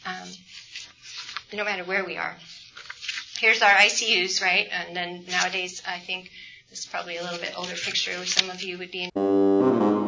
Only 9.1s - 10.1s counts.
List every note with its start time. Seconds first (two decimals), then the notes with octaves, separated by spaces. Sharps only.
9.16 G2
9.62 C3
9.71 A#2
9.80 G#2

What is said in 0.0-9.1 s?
Um, no matter where we are. Here's our ICUs, right? And then nowadays, I think this is probably a little bit older picture where some of you would be in